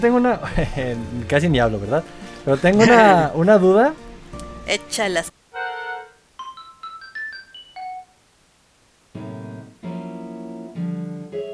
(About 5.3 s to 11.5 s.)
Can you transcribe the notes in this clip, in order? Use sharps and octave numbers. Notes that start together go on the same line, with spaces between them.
A4 A#4 C5 F#5
C6
E6
E6
G6
A6
G6
F#7
F#5
A2 C3 F#3 A#3 D#4 G4
F3 F#3 A#3 C#4 E4 F4
D3 F3 G3
G#4 C#5 E5